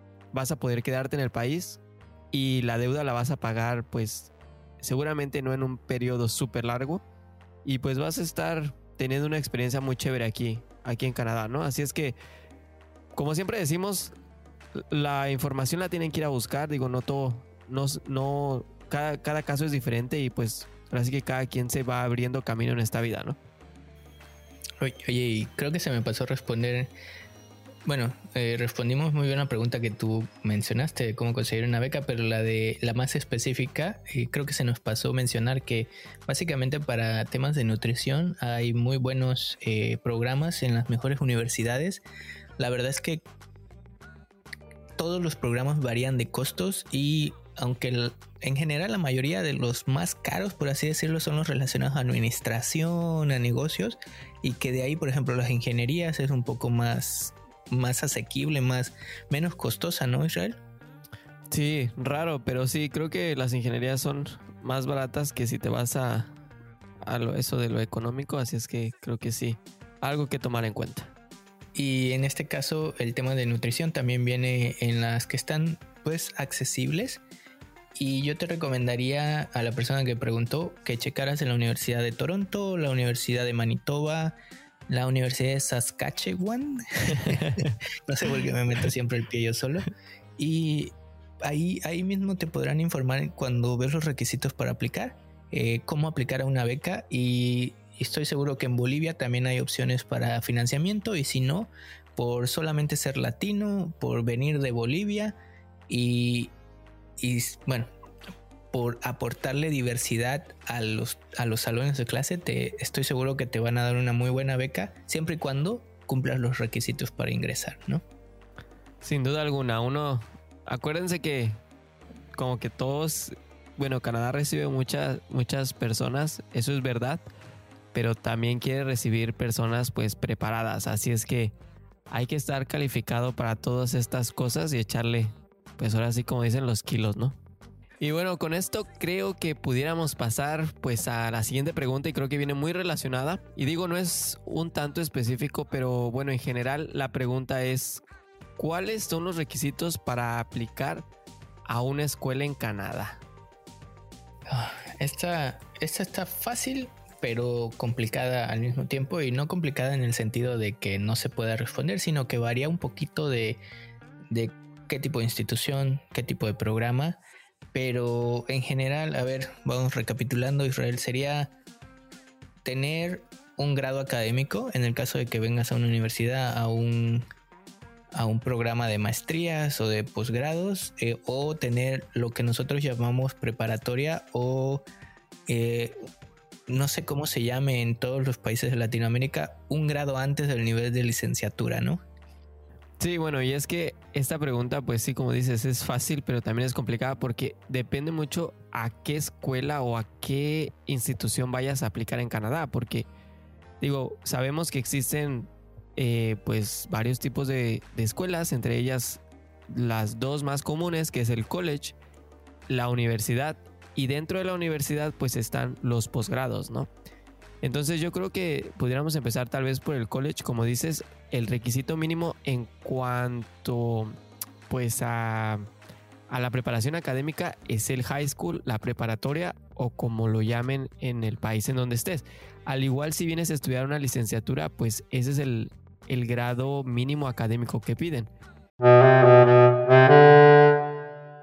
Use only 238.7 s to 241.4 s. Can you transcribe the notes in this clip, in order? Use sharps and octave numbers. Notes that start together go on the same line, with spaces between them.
B2
C3
B2
B2
C3
D3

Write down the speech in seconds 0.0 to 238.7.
vas a poder quedarte en el país y la deuda la vas a pagar pues seguramente no en un periodo súper largo y pues vas a estar teniendo una experiencia muy chévere aquí, aquí en Canadá, ¿no? Así es que como siempre decimos, la información la tienen que ir a buscar. Digo, no todo, no, no cada, cada caso es diferente y pues así que cada quien se va abriendo camino en esta vida, ¿no? Oye, y creo que se me pasó a responder bueno, eh, respondimos muy bien a la pregunta que tú mencionaste de cómo conseguir una beca, pero la de la más específica, creo que se nos pasó mencionar que básicamente para temas de nutrición hay muy buenos eh, programas en las mejores universidades. La verdad es que todos los programas varían de costos y aunque en general la mayoría de los más caros, por así decirlo, son los relacionados a administración, a negocios, y que de ahí, por ejemplo, las ingenierías es un poco más más asequible, más menos costosa, ¿no, Israel? Sí, raro, pero sí, creo que las ingenierías son más baratas que si te vas a, a lo, eso de lo económico, así es que creo que sí, algo que tomar en cuenta. Y en este caso el tema de nutrición también viene en las que están pues accesibles. Y yo te recomendaría a la persona que preguntó que checaras en la Universidad de Toronto, la Universidad de Manitoba, la Universidad de Saskatchewan. no sé por qué me meto siempre el pie yo solo. Y ahí, ahí mismo te podrán informar cuando ves los requisitos para aplicar, eh, cómo aplicar a una beca y estoy seguro que en Bolivia también hay opciones para financiamiento y si no, por solamente ser latino, por venir de Bolivia y, y bueno, por aportarle diversidad a los, a los salones de clase, te, estoy seguro que te van a dar una muy buena beca, siempre y cuando cumplas los requisitos para ingresar, ¿no? Sin duda alguna, uno, acuérdense que como que todos, bueno, Canadá recibe muchas, muchas personas, eso es verdad, pero también quiere recibir personas pues preparadas, así es que hay que estar calificado para todas estas cosas y echarle, pues ahora sí como dicen los kilos, ¿no? Y bueno, con esto creo que pudiéramos pasar pues a la siguiente pregunta y creo que viene muy relacionada. Y digo, no es un tanto específico, pero bueno, en general la pregunta es, ¿cuáles son los requisitos para aplicar a una escuela en Canadá? Ah, esta, esta está fácil, pero complicada al mismo tiempo y no complicada en el sentido de que no se pueda responder, sino que varía un poquito de, de qué tipo de institución, qué tipo de programa pero en general, a ver, vamos recapitulando, Israel sería tener un grado académico en el caso de que vengas a una universidad, a un, a un programa de maestrías o de posgrados, eh, o tener lo que nosotros llamamos preparatoria o eh, no sé cómo se llame en todos los países de Latinoamérica, un grado antes del nivel de licenciatura, ¿no? Sí, bueno, y es que esta pregunta, pues sí, como dices, es fácil, pero también es complicada porque depende mucho a qué escuela o a qué institución vayas a aplicar en Canadá, porque digo, sabemos que existen eh, pues varios tipos de, de escuelas, entre ellas las dos más comunes, que es el college, la universidad, y dentro de la universidad pues están los posgrados, ¿no? Entonces yo creo que pudiéramos empezar tal vez por el college, como dices, el requisito mínimo en cuanto pues a, a la preparación académica es el high school, la preparatoria o como lo llamen en el país en donde estés. Al igual si vienes a estudiar una licenciatura, pues ese es el, el grado mínimo académico que piden.